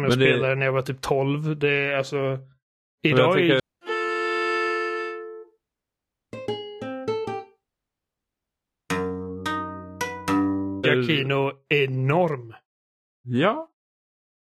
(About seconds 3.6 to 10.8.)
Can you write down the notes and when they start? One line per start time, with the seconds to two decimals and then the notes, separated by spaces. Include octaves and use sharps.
3.85 F4 A4
6.33 C5
6.48 G#4
6.81 C4
7.08 A4
7.27 G4
8.90 F#2
9.46 D#4
10.01 B4
10.28 G2